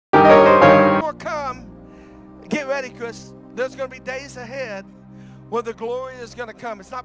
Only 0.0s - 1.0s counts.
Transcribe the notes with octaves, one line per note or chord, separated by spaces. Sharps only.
G2 D#3 G4 A#4
D#5
A#4 C#5
C5 D#5
G2 D#3 C#5 F5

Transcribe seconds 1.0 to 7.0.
will come. Get ready, Chris there's going to be days ahead where the glory is going to come. It's not